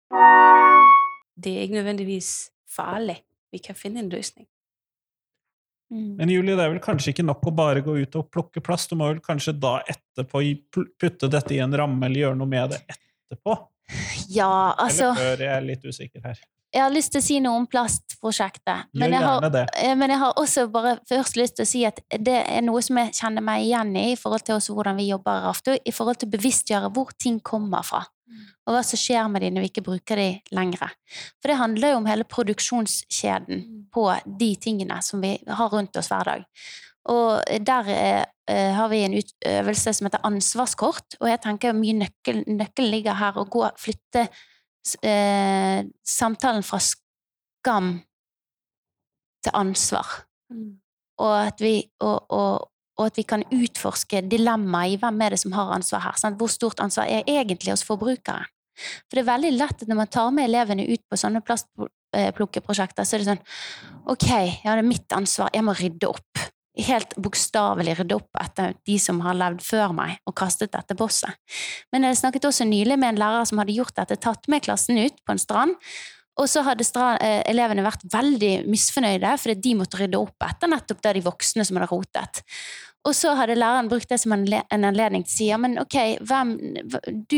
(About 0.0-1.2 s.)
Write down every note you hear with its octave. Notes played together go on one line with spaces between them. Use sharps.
B3 D4 F#4 A#5
C#6